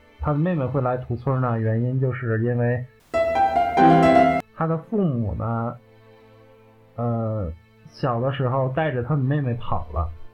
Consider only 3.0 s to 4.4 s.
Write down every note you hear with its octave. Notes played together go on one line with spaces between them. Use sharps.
E5
G5
F5
E3 G3 C4 G5
F5
E5
F5